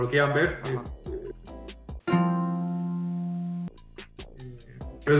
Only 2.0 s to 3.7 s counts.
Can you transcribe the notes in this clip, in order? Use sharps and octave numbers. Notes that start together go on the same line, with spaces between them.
F3 C4 F4